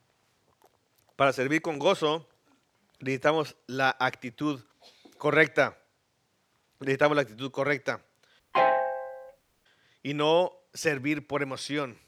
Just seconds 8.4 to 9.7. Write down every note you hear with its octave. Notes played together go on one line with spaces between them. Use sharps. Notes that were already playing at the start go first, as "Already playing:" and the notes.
C5 C#5 E5 G5 G#5 C6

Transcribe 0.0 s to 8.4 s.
para servir con gozo necesitamos la actitud correcta. Necesitamos la actitud correcta